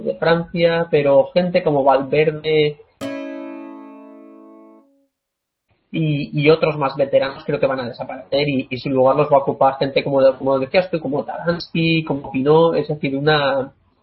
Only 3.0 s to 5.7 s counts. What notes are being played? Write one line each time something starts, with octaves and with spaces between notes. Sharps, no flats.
A3 C#4 E4 D#5